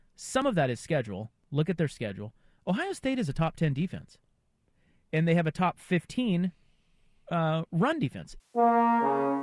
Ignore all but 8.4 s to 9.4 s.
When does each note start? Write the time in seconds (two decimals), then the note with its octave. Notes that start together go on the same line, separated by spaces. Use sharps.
8.56 A#3
9.01 C#3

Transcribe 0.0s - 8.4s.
some of that is schedule. Look at their schedule. Ohio State is a top ten defense and they have a top 15 uh, run defense.